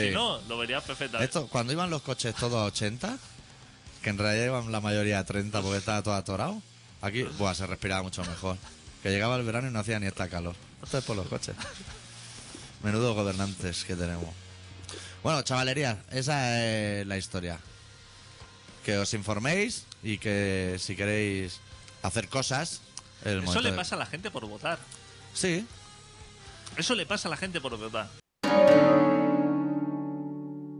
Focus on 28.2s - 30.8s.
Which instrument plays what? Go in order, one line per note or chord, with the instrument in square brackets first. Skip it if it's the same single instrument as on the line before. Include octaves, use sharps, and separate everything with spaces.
[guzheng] F#3 C#4 [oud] B3 D#4 D5
[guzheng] D3 C#4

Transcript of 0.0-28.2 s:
Si no, lo verías perfectamente. Esto, cuando iban los coches todos a 80, que en realidad iban la mayoría a 30 porque estaba todo atorado, aquí buah, se respiraba mucho mejor. Que llegaba el verano y no hacía ni esta calor. Esto es por los coches. Menudo gobernantes que tenemos. Bueno, chavalería, esa es la historia. Que os informéis y que si queréis hacer cosas, el Eso momento le de- pasa a la gente por votar. Sí, Eso le pasa a la gente por votar.